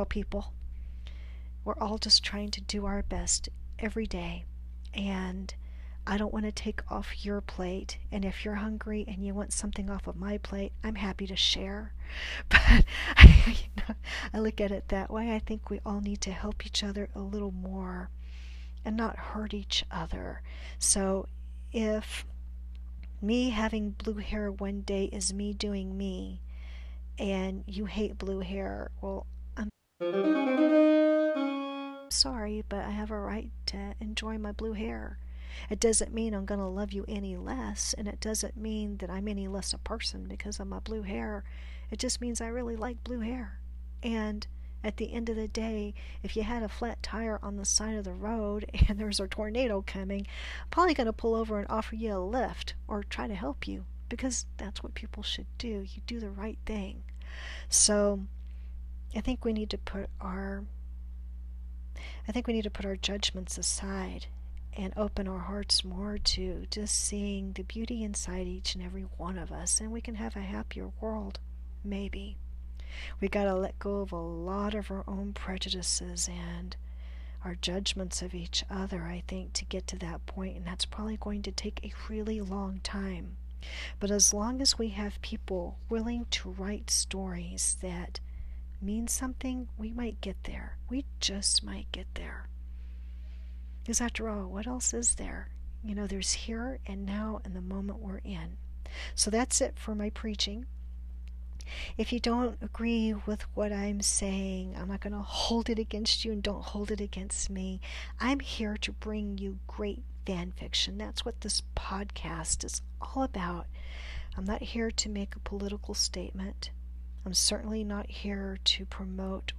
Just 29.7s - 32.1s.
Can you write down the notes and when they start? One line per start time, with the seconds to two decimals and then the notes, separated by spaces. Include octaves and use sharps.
30.01 F3
30.12 G3
30.24 D#4
30.35 C#4
30.46 C4
30.57 D#4
30.69 D#4
31.35 C#4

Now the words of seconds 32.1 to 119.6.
sorry, but I have a right to enjoy my blue hair. It doesn't mean I'm going to love you any less, and it doesn't mean that I'm any less a person because of my blue hair. It just means I really like blue hair. And at the end of the day, if you had a flat tire on the side of the road and there's a tornado coming, I'm probably going to pull over and offer you a lift or try to help you because that's what people should do. You do the right thing. So I think we need to put our I think we need to put our judgments aside and open our hearts more to just seeing the beauty inside each and every one of us and we can have a happier world maybe we got to let go of a lot of our own prejudices and our judgments of each other, I think, to get to that point, and that's probably going to take a really long time. But as long as we have people willing to write stories that mean something, we might get there. We just might get there. Because after all, what else is there? You know, there's here and now and the moment we're in. So that's it for my preaching. If you don't agree with what I'm saying, I'm not going to hold it against you and don't hold it against me. I'm here to bring you great fan fiction. That's what this podcast is all about. I'm not here to make a political statement. I'm certainly not here to promote